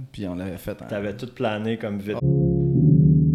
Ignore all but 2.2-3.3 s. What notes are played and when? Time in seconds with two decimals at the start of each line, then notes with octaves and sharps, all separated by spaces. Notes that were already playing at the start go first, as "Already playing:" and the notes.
Already playing: C#2 C#3 F3
2.74 D#2 C#3 F#3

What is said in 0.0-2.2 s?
Puis on l'avait fait. en- T'avais tout plané comme vite Oh.